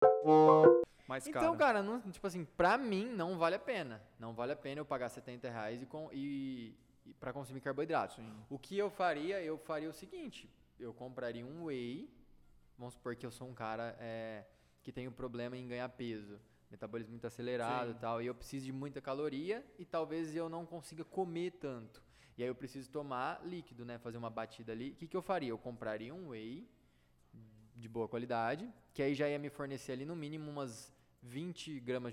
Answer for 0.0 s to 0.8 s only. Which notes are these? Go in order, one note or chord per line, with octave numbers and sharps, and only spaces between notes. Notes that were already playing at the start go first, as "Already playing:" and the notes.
A4 C5 F#5
D#3
C5 C6 C#6
F4 A#4 B4